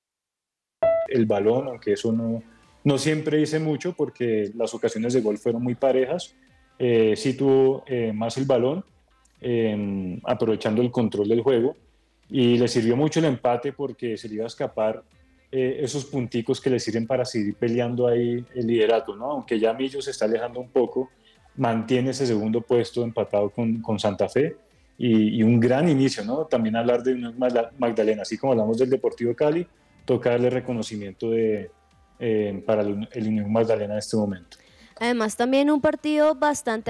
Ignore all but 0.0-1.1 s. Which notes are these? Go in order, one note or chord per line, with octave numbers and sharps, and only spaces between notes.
E5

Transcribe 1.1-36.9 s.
el balón, aunque eso no, no siempre hice mucho porque las ocasiones de gol fueron muy parejas. Eh, sí tuvo eh, más el balón, em, aprovechando el control del juego. Y le sirvió mucho el empate porque se le iba a escapar eh, esos punticos que le sirven para seguir peleando ahí el liderato, ¿no? Aunque ya Millo se está alejando un poco, mantiene ese segundo puesto empatado con, con Santa Fe y, un gran inicio, ¿no? También hablar de Magdalena, así como hablamos del Deportivo Cali, toca darle reconocimiento de, eh, para el, Unión Magdalena en este momento. Además, también un partido bastante